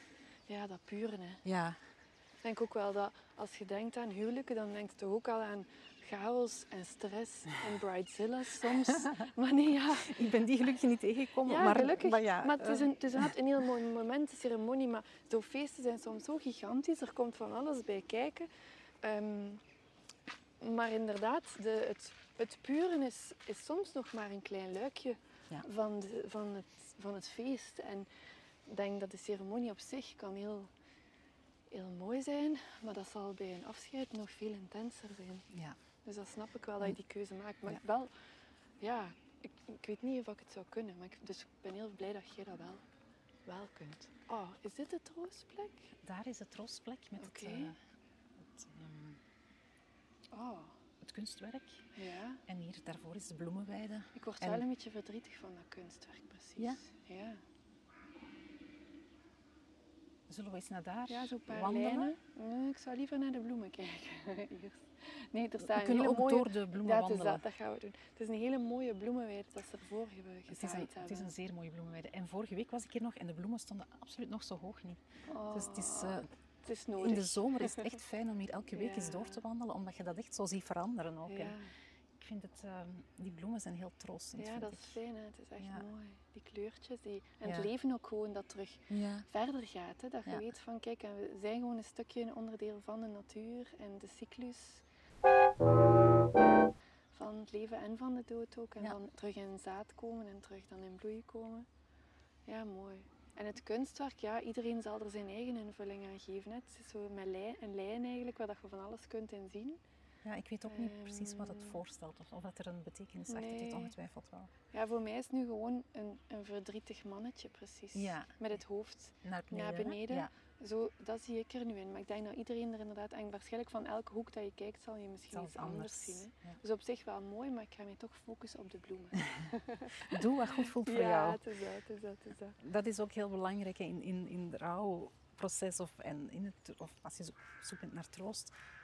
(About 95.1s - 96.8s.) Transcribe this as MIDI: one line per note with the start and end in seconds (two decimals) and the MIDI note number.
95.24 95.46 67
95.24 95.46 72
95.24 95.46 78
95.24 95.46 80
95.60 96.26 40
95.60 96.26 46
96.34 96.64 37
96.34 96.64 43
96.34 96.64 51
96.34 96.64 57
96.34 96.64 63
96.34 96.64 79